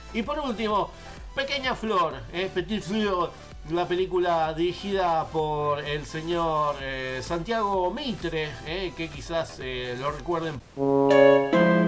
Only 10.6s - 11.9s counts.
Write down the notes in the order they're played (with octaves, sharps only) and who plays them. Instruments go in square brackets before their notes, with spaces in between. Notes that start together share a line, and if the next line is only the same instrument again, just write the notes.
[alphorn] C#3
[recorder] C#5 [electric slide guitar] D5
[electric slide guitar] F3 G#3 E4 [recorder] C5